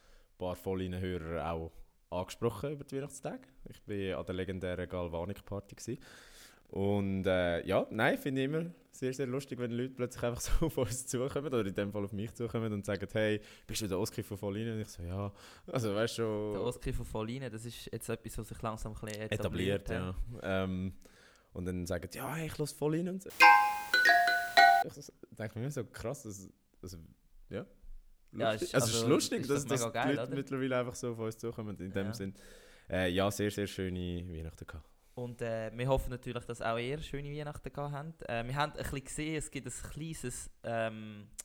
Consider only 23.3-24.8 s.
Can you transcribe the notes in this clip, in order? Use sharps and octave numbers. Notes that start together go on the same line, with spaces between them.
G#5 A#5 C6 G6 C7 D#7
F#6
F5 G#6 A#6
F#6
F5 G5 F#6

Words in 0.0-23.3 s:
paar Vollinen-Hörer auch angesprochen über die Weihnachtstage. Ich war an der legendären Galvanik-Party. Und äh, ja, nein, finde ich immer sehr, sehr lustig, wenn Leute plötzlich einfach so auf uns zukommen oder in dem Fall auf mich zukommen und sagen, hey, bist du der Oskar von Vollinen? Und ich so, ja. Also weißt du schon... Der Oski von Vollinen, das ist jetzt etwas, was sich langsam ein etabliert, etabliert, ja. Ähm, und dann sagen die, ja, ich lasse voll rein und so.